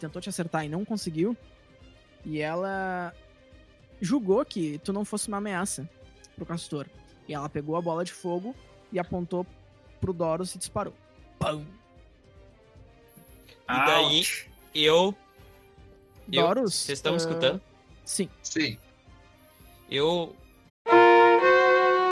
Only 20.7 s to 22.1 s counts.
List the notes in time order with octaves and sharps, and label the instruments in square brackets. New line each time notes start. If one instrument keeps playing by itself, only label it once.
[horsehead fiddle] F4 [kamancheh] A#4
[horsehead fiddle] F#4 [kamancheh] C5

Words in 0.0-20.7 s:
tentou te acertar e não conseguiu, e ela julgou que tu não fosse uma ameaça pro Castor. E ela pegou a bola de fogo e apontou pro Doros e disparou. Pam! E daí, eu. Doros. vocês estão me ah, escutando? Sim. Sim. Eu